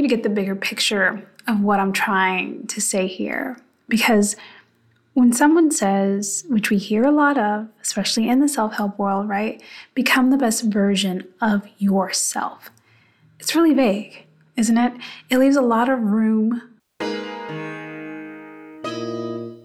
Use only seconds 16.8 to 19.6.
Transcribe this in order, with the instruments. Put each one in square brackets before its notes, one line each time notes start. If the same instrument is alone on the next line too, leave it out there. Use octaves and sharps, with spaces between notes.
[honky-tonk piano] G#3 A#3 D#4 [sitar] B4
[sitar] D#3
[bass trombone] A#2 [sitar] E4 D#5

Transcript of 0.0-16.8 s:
to get the bigger picture of what I'm trying to say here. Because when someone says, which we hear a lot of, especially in the self help world, right? Become the best version of yourself it's really vague, isn't it? It leaves a lot of room